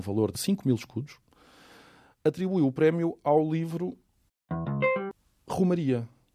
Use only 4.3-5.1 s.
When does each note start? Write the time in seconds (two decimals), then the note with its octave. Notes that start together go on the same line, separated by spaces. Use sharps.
4.51 E2
4.67 C#2
4.82 C5
4.96 G3